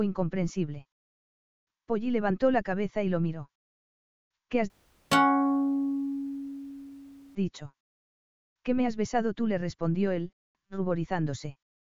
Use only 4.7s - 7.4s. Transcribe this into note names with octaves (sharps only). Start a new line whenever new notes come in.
C#4 F#5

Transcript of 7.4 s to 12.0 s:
dicho? ¿Qué me has besado tú? le respondió él, ruborizándose.